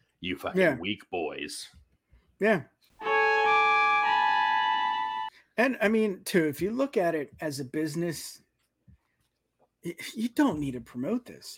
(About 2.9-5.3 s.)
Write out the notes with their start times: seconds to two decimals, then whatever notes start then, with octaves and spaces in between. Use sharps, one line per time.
3.02 A4 C#5 G#5
3.46 D6
4.03 A5 B5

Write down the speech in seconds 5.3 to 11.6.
And I mean, too, if you look at it as a business, you don't need to promote this.